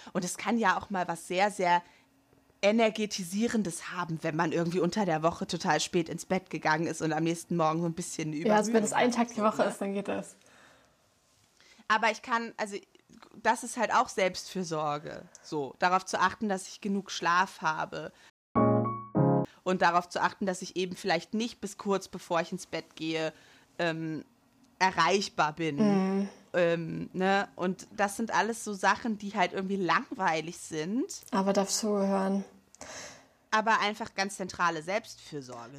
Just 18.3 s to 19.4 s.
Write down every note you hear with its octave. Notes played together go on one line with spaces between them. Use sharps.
A#2 G#3 C#4 F4 C#6
C#6
C#3 F3 G#3 D#4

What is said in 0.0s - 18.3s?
Und es kann ja auch mal was sehr, sehr energetisierendes haben, wenn man irgendwie unter der Woche total spät ins Bett gegangen ist und am nächsten Morgen so ein bisschen über. Ja, also wenn es ein Tag die Woche ne? ist, dann geht das. Aber ich kann, also das ist halt auch Selbstfürsorge, so darauf zu achten, dass ich genug Schlaf habe